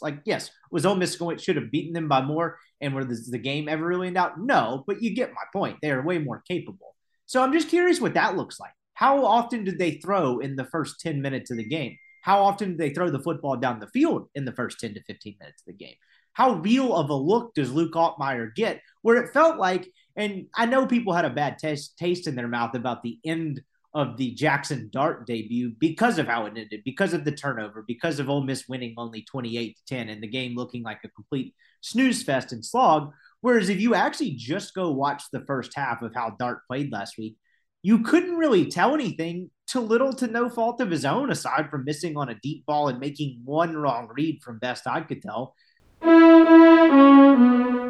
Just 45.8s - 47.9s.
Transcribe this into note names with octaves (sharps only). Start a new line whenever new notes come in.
E4
E4
C#4
B3